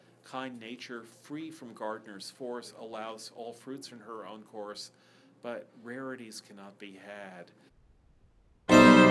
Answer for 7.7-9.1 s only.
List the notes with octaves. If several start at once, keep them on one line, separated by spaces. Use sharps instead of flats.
B1 G3 D#4 C5 E5 A5